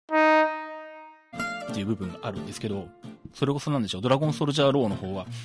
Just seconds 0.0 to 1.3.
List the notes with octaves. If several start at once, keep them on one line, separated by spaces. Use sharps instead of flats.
D#4